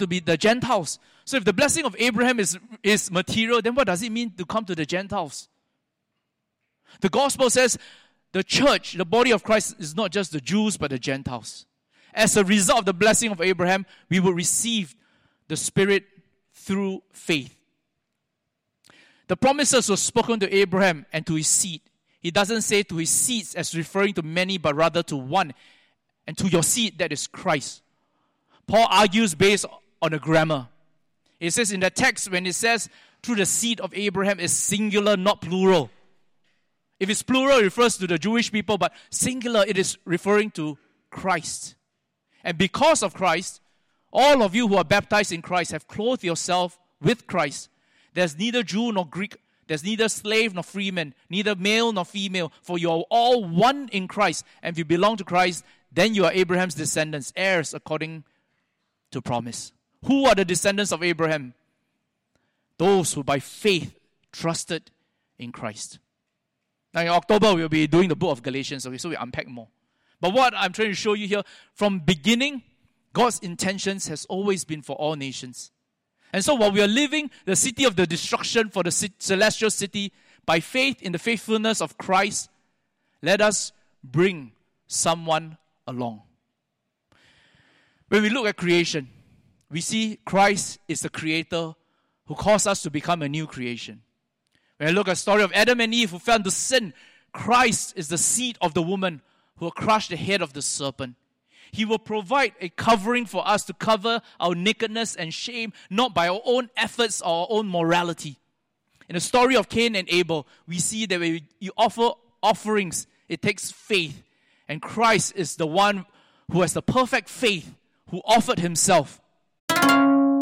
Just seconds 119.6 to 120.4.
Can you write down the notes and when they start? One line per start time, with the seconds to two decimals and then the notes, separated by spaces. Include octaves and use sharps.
119.69 E4
119.76 F4
119.82 C#4
119.89 F5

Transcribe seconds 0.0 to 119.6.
be the Gentiles. So if the blessing of Abraham is, is material, then what does it mean to come to the Gentiles? The gospel says the church, the body of Christ, is not just the Jews, but the Gentiles. As a result of the blessing of Abraham, we will receive the Spirit through faith. The promises were spoken to Abraham and to his seed. He doesn't say to his seeds as referring to many, but rather to one, and to your seed, that is Christ. Paul argues based on a grammar. It says in the text, when it says through the seed of Abraham, is singular, not plural. If it's plural, it refers to the Jewish people, but singular, it is referring to Christ. And because of Christ, all of you who are baptized in Christ have clothed yourself with Christ. There's neither Jew nor Greek. There's neither slave nor freeman, neither male nor female, for you are all one in Christ. And if you belong to Christ, then you are Abraham's descendants, heirs according to promise. Who are the descendants of Abraham? Those who by faith trusted in Christ. Now in October we'll be doing the book of Galatians, okay, so we unpack more. But what I'm trying to show you here, from beginning, God's intentions has always been for all nations. And so while we are living the city of the destruction for the celestial city by faith in the faithfulness of Christ, let us bring someone along. When we look at creation, we see Christ is the creator who caused us to become a new creation. When I look at the story of Adam and Eve who fell into sin, Christ is the seed of the woman who crushed the head of the serpent. He will provide a covering for us to cover our nakedness and shame, not by our own efforts or our own morality. In the story of Cain and Abel, we see that when you offer offerings, it takes faith. And Christ is the one who has the perfect faith, who offered himself.